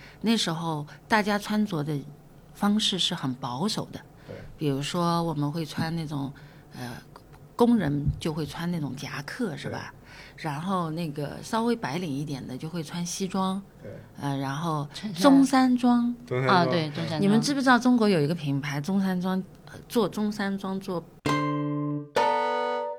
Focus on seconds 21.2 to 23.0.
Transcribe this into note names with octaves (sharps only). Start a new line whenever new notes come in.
D3 C5 C6
B3 A4 B4 D5 A#5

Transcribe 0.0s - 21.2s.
那时候大家穿着的方式是很保守的，对，比如说我们会穿那种呃，工人就会穿那种夹克，是吧？然后那个稍微白领一点的就会穿西装，对，呃，然后中山装，啊，中山装。对，中山你们知不知道中国有一个品牌中山装，呃做中山装做